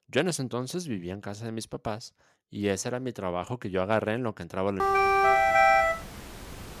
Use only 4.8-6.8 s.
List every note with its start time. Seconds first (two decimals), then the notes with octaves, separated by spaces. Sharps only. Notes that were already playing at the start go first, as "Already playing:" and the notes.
Already playing: G4
4.94 G5
5.24 E5
5.54 G5